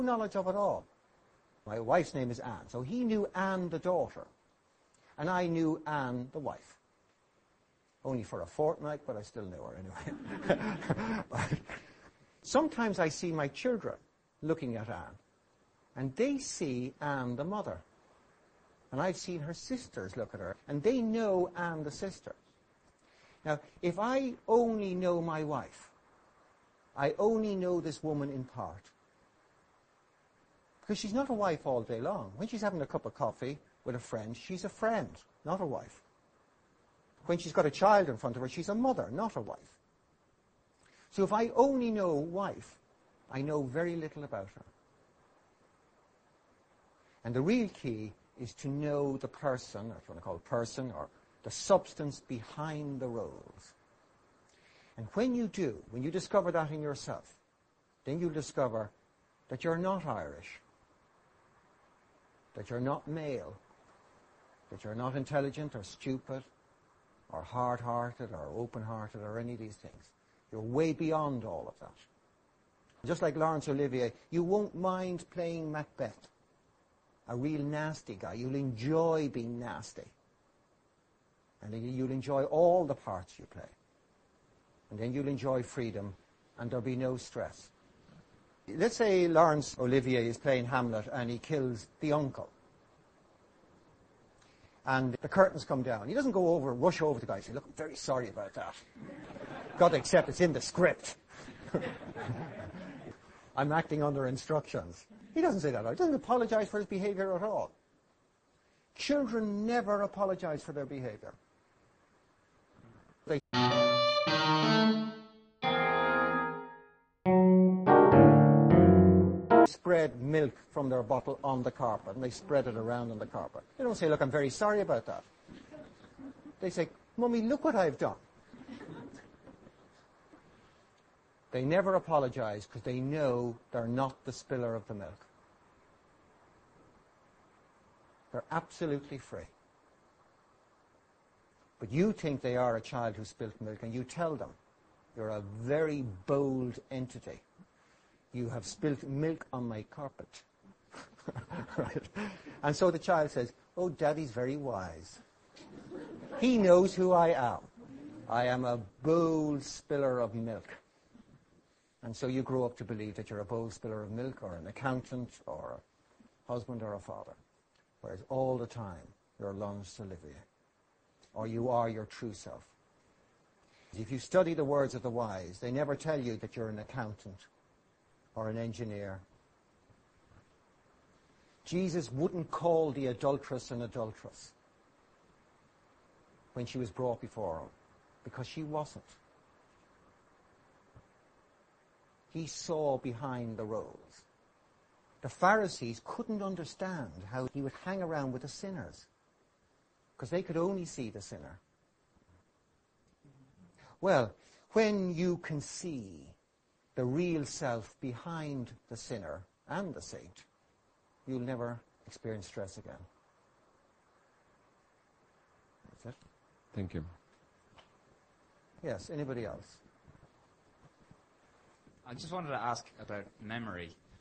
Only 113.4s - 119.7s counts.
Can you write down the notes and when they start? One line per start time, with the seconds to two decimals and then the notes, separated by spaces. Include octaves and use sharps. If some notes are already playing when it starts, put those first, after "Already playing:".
113.54 B2
113.72 D5
114.27 D#3
114.63 A3
115.64 E2 C4 G#4 A#4
117.26 F#3
117.86 G#3 D4 F#4 G4 A#4
118.12 A2 D3 A#3 C#4
118.70 F#2 E3 F3
119.50 G#3 A#3 E4 F4 A#4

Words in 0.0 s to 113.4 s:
knowledge of at all. My wife's name is Anne, so he knew Anne the daughter. And I knew Anne the wife. Only for a fortnight, but I still knew her anyway. sometimes I see my children looking at Anne, and they see Anne the mother. And I've seen her sisters look at her, and they know Anne the sister. Now, if I only know my wife, I only know this woman in part. Because she's not a wife all day long. When she's having a cup of coffee with a friend, she's a friend, not a wife. When she's got a child in front of her, she's a mother, not a wife. So if I only know wife, I know very little about her. And the real key is to know the person, or if you want to call it person, or the substance behind the roles. And when you do, when you discover that in yourself, then you'll discover that you're not Irish, that you're not male, that you're not intelligent or stupid or hard-hearted or open-hearted or any of these things. You're way beyond all of that. Just like Laurence Olivier, you won't mind playing Macbeth, a real nasty guy. You'll enjoy being nasty. And then you'll enjoy all the parts you play. And then you'll enjoy freedom, and there'll be no stress. Let's say Laurence Olivier is playing Hamlet and he kills the uncle. And the curtains come down. He doesn't go over, rush over the guy and say, look, I'm very sorry about that. Got to accept it's in the script. I'm acting under instructions. He doesn't say that. He doesn't apologize for his behavior at all. Children never apologize for their behavior. They